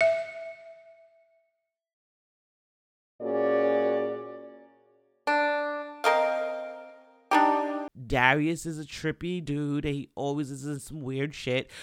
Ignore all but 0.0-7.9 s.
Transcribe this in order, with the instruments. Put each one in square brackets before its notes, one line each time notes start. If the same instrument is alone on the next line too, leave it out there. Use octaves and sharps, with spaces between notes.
[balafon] E5
[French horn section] A#2 C#4 F#4 G#4 D5
[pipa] D4
C4 A#4 D#5 F5
D4 D#4 G4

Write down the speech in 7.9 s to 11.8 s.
Darius is a trippy dude and he always is in some weird shit.